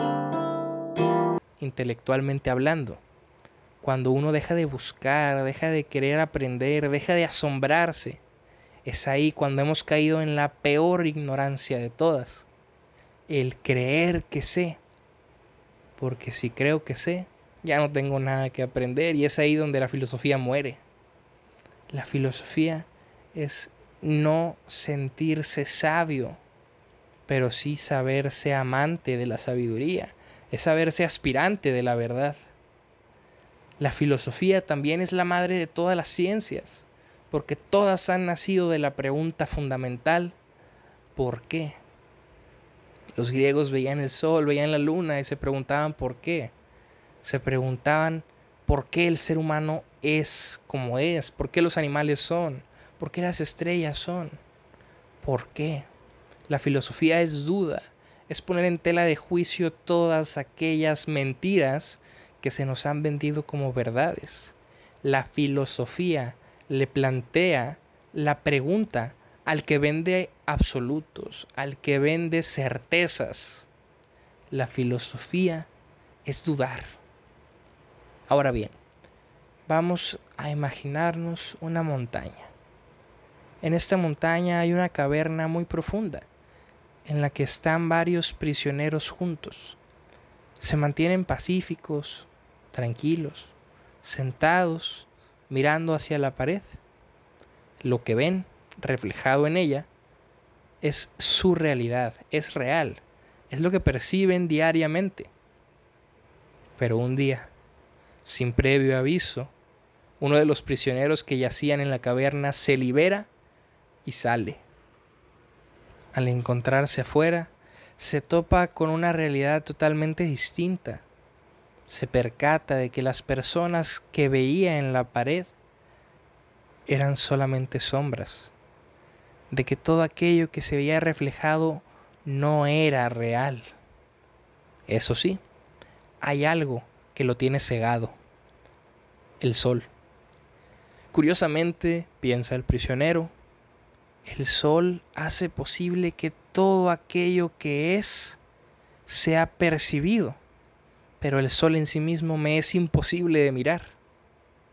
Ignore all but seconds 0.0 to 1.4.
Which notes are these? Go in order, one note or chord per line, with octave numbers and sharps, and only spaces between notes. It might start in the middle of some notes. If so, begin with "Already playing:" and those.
Already playing: D3 G3 A#3 C4 D4
E4
E3 G3 A#3 F4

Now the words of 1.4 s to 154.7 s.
intelectualmente hablando, cuando uno deja de buscar, deja de querer aprender, deja de asombrarse, es ahí cuando hemos caído en la peor ignorancia de todas, el creer que sé, porque si creo que sé, ya no tengo nada que aprender y es ahí donde la filosofía muere. La filosofía es no sentirse sabio, pero sí saberse amante de la sabiduría, es saberse aspirante de la verdad. La filosofía también es la madre de todas las ciencias, porque todas han nacido de la pregunta fundamental, ¿por qué? Los griegos veían el sol, veían la luna y se preguntaban por qué. Se preguntaban por qué el ser humano es como es, por qué los animales son, ¿Por qué las estrellas son? ¿Por qué? La filosofía es duda, es poner en tela de juicio todas aquellas mentiras que se nos han vendido como verdades. La filosofía le plantea la pregunta al que vende absolutos, al que vende certezas. La filosofía es dudar. Ahora bien, vamos a imaginarnos una montaña. En esta montaña hay una caverna muy profunda, en la que están varios prisioneros juntos. Se mantienen pacíficos, tranquilos, sentados, mirando hacia la pared. Lo que ven reflejado en ella es su realidad, es real, es lo que perciben diariamente. Pero un día, sin previo aviso, uno de los prisioneros que yacían en la caverna se libera y sale. Al encontrarse afuera, se topa con una realidad totalmente distinta. Se percata de que las personas que veía en la pared eran solamente sombras, de que todo aquello que se veía reflejado no era real. Eso sí, hay algo que lo tiene cegado, el sol. Curiosamente, piensa el prisionero, el sol hace posible que todo aquello que es sea percibido, pero el sol en sí mismo me es imposible de mirar.